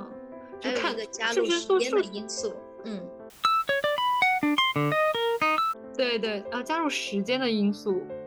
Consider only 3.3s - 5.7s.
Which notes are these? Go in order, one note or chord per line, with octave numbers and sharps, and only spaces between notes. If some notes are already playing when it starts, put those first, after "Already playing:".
E6
C#5
D5
B5
F#5
D4
C6
D3
D#5
A#4
D#4
E6